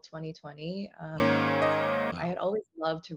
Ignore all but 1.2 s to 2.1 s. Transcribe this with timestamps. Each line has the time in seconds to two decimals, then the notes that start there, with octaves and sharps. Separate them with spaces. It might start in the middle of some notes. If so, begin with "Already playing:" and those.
Already playing: G#2 D#3 A#3 C#4 C#5
1.62 D#5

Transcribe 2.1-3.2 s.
wow. I had always loved to